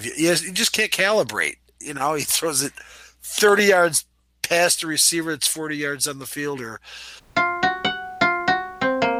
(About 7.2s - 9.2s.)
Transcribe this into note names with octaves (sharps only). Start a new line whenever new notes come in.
F4
F#4
F#5
F4
F#4
C4
A#3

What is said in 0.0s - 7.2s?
He, has, he just can't calibrate. You know, he throws it thirty yards past the receiver. It's forty yards on the field, or